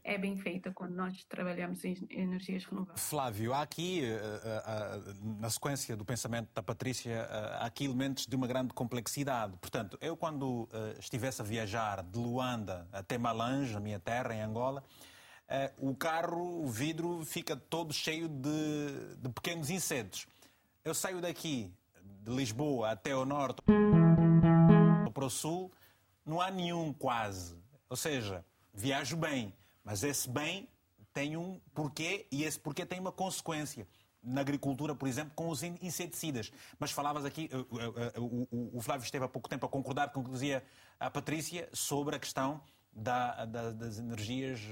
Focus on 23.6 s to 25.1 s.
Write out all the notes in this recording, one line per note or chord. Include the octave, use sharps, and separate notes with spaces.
G#3
E3
E3
E3
G#3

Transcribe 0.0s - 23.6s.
é bem feita quando nós trabalhamos em energias renováveis. Flávio, há aqui, eh, eh, eh, na sequência do pensamento da Patrícia, há aqui elementos de uma grande complexidade. Portanto, eu quando estivesse a viajar de Luanda até Malange, a minha terra, em Angola, o carro, o vidro, fica todo cheio de, de pequenos insetos. Eu saio daqui de Lisboa até o norte